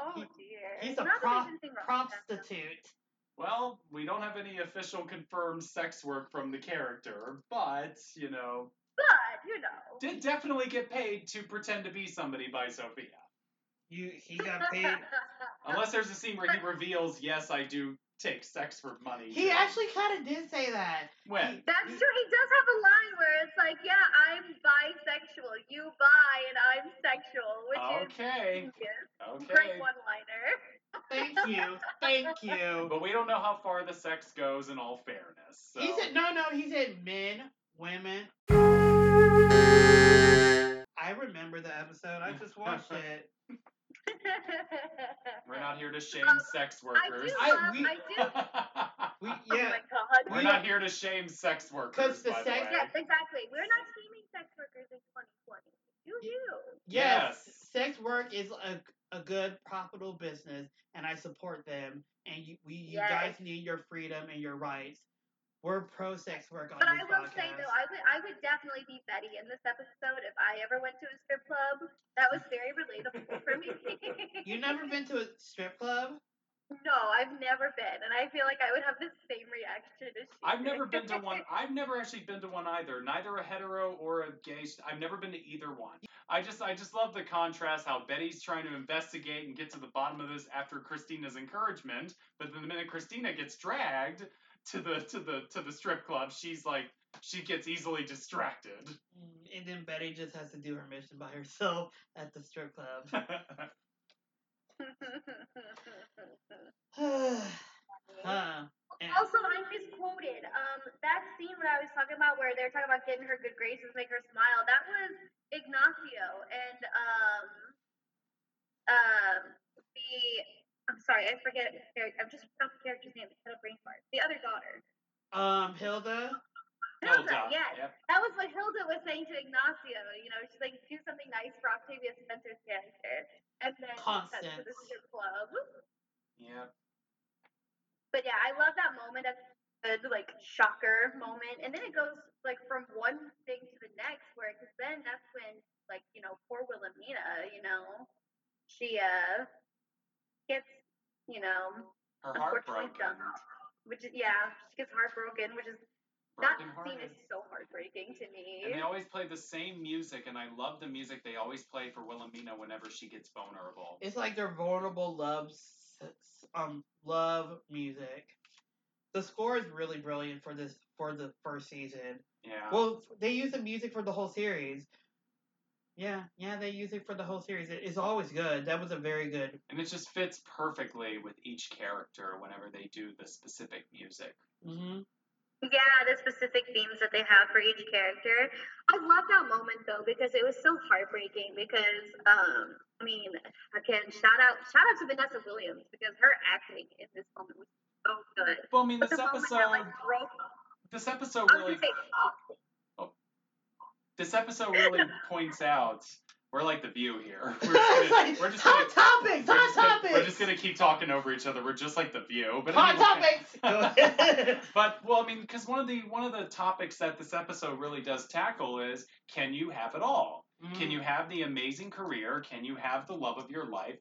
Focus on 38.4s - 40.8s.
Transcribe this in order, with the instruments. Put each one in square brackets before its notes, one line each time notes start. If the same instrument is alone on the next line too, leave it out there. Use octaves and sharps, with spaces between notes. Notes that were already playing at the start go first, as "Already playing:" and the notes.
[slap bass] F#1 [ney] G#4
[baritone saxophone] C3